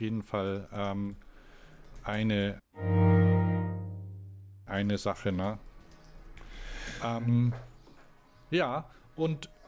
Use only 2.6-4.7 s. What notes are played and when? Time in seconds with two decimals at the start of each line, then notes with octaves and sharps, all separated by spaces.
2.74 G2 F3 D#4 A#4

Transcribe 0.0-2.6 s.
jeden Fall ähm, eine,